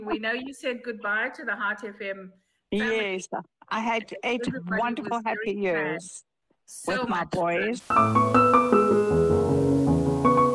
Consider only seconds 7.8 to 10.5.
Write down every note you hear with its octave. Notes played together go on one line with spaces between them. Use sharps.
E6
A2 D6
B3 C#6
B3 E6
B3 D6
G#3 E6
G#3
E2
F#1
C#3
C#4
E2
C#3
B3 C#6
C#6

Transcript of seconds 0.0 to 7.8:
We know you said goodbye to the Heart FM. Family. Yes, I had eight Everybody wonderful, happy years so with my boys.